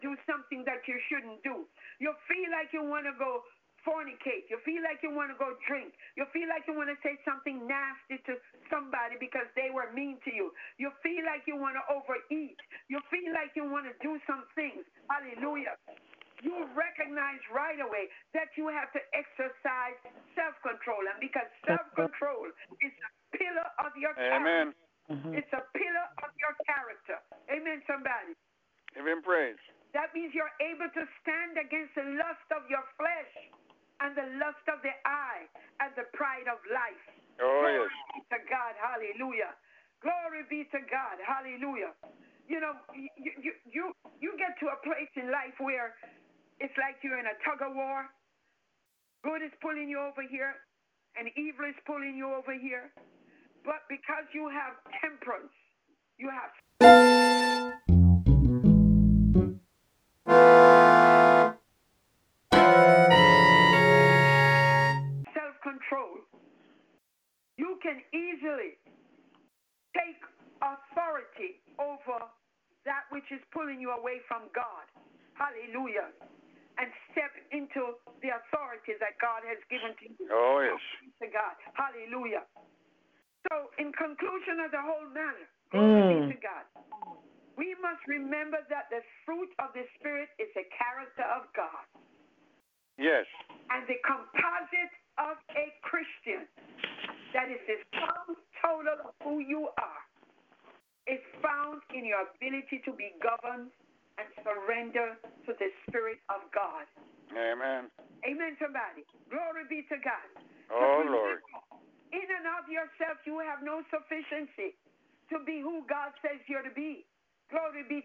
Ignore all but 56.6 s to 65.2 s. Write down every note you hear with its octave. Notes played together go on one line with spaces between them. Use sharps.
B3 F5 A5
F2
B1 C#3
B2
A1 E3 G#3
G2 F#3
E3 A3 B3 F4
E3 F3 E4 C#5 F#5
F#1 A2 D3 F#3 A#5 B5
A2 C#3 C#4 G#4